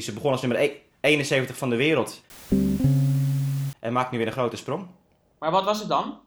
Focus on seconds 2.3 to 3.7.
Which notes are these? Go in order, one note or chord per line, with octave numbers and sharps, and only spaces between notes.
D2 G3 C4
C#3 C4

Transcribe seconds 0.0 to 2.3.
Ze begon als nummer 71 van de wereld.